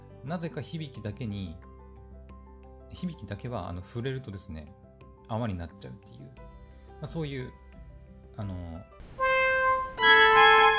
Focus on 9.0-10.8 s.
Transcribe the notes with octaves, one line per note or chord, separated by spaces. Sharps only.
C5
A4 B5 G#6
G#5 C6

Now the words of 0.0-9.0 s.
なぜか響きだけに響きだけはあの触れるとですね泡になっちゃうっていう、まあ、そういうあの